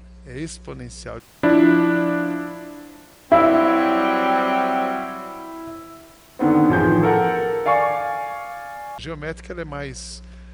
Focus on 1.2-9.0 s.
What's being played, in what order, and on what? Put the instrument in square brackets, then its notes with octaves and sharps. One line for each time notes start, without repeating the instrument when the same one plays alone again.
[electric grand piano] F3 D4 E4
[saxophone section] F#3 G3 C4 [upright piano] E4
[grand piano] D3 D#3 B3 C4
A1 D#3 F3 G#4 G6
A4 A#4 F#5
D5 F5 G#5 C#6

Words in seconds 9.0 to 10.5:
Geométrica ela é mais